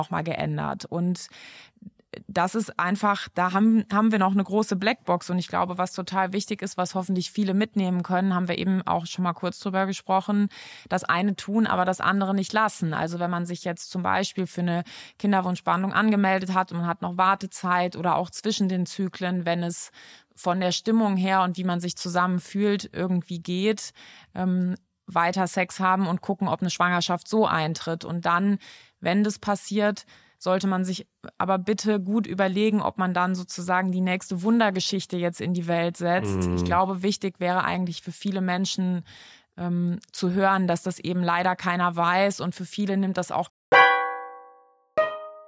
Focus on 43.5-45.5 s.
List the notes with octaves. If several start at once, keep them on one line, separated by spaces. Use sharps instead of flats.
B4 C#5 G5 B5
D#5